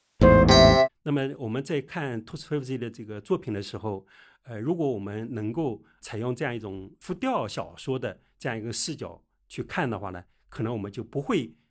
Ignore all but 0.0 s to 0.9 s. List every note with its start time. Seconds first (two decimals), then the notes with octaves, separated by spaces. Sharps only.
0.21 A1 E2 G#2 C5
0.49 C3 E5 G5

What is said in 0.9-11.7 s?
那么我们在看托斯托耶夫斯的这个作品的时候，呃，如果我们能够采用这样一种复调小说的这样一个视角去看的话呢，可能我们就不会